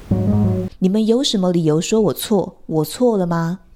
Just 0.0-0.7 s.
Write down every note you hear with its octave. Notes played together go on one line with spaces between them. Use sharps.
G#2 F#3
G#3
G#2
F#3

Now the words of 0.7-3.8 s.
你们有什么理由说我错？我错了吗？